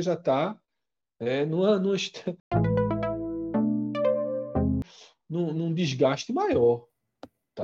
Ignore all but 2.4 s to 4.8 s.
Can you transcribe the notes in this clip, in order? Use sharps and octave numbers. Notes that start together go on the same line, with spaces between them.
A1 A2 E3 G#3 F4
B4
B4
E4
E4
B2 A3 D4
D5
C5
E2 C3 G#3 C4